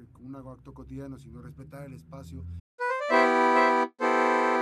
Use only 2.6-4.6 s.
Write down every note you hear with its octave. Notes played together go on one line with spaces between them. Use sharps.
B4
C5
D5
B3 E4 G4 C5 E5
C5 E5
B3 E4 G4 A4 C5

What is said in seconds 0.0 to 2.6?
un acto cotidiano, sino respetar el espacio.